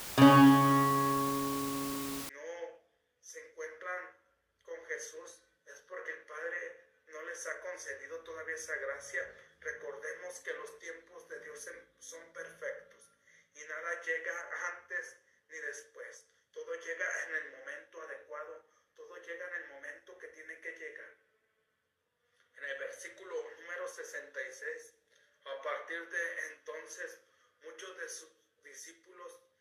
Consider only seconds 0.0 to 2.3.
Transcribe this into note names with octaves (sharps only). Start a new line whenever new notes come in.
C#3 C#4